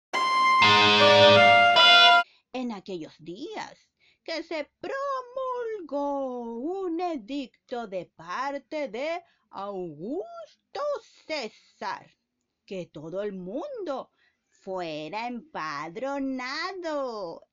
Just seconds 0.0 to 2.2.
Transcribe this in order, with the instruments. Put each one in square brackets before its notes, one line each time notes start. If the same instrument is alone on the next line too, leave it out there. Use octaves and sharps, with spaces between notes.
[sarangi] C6
[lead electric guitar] G#2 G#3
[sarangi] D5
F5
[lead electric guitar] B4 [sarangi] F5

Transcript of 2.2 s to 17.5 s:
en aquellos días que se promulgó un edicto de parte de Augusto César que todo el mundo fuera empadronado.